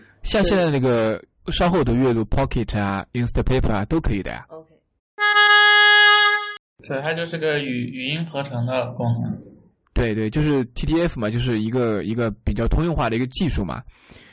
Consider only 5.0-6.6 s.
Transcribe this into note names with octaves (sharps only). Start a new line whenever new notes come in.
G#4
G#4
G#4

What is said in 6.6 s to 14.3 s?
所以它就是个语语音合成的功能。对对，就是 TTF 嘛，就是一个一个比较通用化的一个技术嘛。